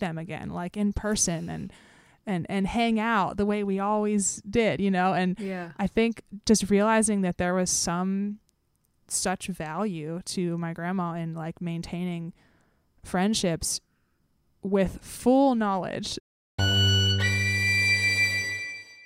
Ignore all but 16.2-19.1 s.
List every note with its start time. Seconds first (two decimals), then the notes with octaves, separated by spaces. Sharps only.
16.59 G2 F#6
17.21 B6 D7